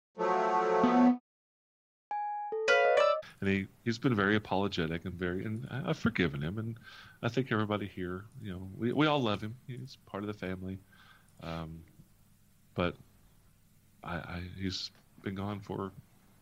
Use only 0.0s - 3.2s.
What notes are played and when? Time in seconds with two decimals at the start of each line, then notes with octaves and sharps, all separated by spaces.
0.17 F3 F#3 A3
0.83 B3
2.11 G#5
2.52 A4
2.68 B4 C#5 F5
2.85 D#5
2.97 D5 E6